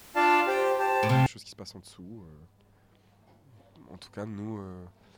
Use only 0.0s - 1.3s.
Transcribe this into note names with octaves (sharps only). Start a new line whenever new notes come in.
D4 F4 D5 F5 A5
G4 C5 G5
G4 C5 A5
A2
C3 G4 F5 A5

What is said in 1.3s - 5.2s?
choses qui se passent en dessous. euh. En tout cas, nous, euh,